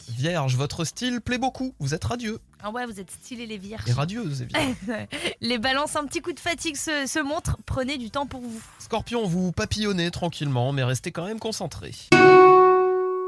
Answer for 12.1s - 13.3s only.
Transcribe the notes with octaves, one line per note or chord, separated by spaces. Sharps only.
F#4